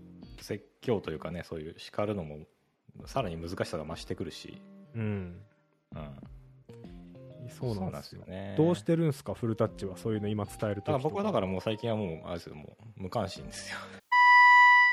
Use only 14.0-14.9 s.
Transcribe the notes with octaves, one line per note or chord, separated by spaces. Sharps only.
B5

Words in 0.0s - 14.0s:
説教というかね、そういう叱るのも、さらに難しさが増してくるし、うん。うん、そうなんですよよね。どうしてるんですかフルタッチはそういうの今伝えると僕はだからもう最近はもう、あれですよ、もう無関心ですよ。